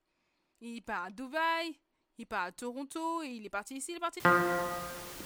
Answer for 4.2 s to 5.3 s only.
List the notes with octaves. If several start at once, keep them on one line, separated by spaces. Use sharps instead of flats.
F3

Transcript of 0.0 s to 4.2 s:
il part à Dubaï, il part à Toronto, il est parti ici, il est parti